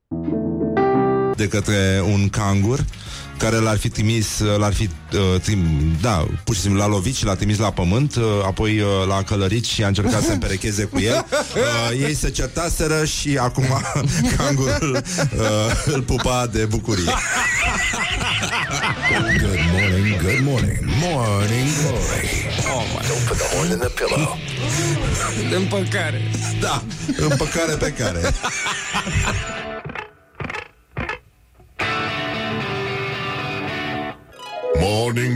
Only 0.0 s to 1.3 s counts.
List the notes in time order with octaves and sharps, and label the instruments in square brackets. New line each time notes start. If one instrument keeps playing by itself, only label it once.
[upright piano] E2
D3 A3
E2
D3 A3
[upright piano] C2 [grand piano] G4
[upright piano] C3 E3 G3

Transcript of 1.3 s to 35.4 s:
de către un cangur care l-ar fi trimis, uh, l-ar fi, uh, trim, da, pur și simplu l-a lovit și l-a trimis la pământ, uh, apoi uh, l-a călărit și a încercat să împerecheze cu el. Uh, ei se certaseră și acum cangurul uh, îl pupa de bucurie. Good morning, good morning, morning glory. Oh my. Don't put the horn in the pillow. Împăcare. Da, împăcare pe care. Morning